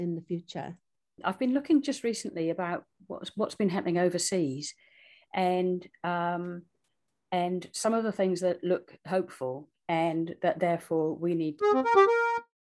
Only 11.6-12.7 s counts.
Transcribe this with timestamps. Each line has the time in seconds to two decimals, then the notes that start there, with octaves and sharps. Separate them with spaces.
11.62 G#4
11.73 C4
11.85 A#4
11.96 G4
12.07 A#4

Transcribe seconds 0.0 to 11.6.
in the future? I've been looking just recently about what's, what's been happening overseas. And um, and some of the things that look hopeful and that therefore we need